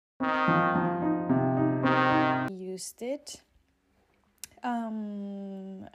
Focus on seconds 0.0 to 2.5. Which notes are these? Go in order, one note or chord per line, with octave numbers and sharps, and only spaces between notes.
D#3 C4
F3
F3
D#4
C3
D#4
D#3 C4
D#4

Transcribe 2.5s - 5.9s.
used it. Um,